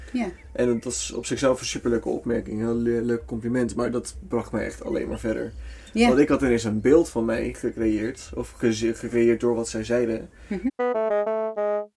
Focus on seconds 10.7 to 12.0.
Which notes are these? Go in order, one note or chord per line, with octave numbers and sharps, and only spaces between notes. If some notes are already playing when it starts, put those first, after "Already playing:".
B3
A3
G#3
A3
G#3